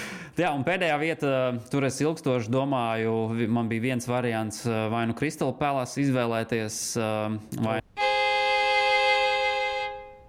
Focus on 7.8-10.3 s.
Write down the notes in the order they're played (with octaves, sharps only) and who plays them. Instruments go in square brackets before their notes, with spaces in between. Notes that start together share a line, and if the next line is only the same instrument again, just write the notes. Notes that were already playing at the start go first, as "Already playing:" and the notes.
[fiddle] G#4 C5